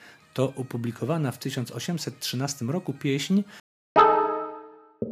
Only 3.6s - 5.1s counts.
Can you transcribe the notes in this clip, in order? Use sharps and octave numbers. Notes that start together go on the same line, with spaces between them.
D#4 G#4 A4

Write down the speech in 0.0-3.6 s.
To opublikowana w 1813 roku pieśń